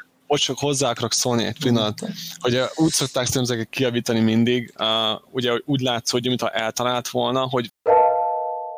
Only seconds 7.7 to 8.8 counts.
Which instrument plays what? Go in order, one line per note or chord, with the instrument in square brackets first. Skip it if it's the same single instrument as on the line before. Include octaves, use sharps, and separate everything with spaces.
[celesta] A#4 B4 D#5 F5 A5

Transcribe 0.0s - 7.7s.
hogy csak hozzá akarok szólni egy pillanat, hogy úgy szokták szerintem kiavítani mindig, uh, ugye úgy látsz, hogy mintha eltalált volna, hogy